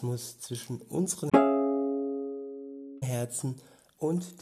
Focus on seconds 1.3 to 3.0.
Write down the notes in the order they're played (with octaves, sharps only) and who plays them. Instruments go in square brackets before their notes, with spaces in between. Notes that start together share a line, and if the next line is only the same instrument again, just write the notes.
[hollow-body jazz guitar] C#4 G#4 E5 F5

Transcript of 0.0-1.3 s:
muss zwischen unseren